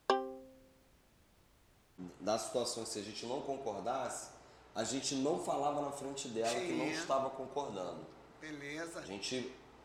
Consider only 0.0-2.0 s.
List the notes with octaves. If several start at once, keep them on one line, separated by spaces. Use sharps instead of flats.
C4 G4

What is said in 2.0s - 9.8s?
da situação, se a gente não concordasse, a gente não falava na frente dela Sim. que não estava concordando. Beleza. A gente,